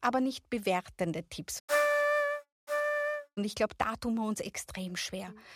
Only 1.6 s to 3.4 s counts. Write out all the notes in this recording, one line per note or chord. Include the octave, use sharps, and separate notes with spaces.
D5
D5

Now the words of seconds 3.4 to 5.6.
Und ich glaube, da tun wir uns extrem schwer.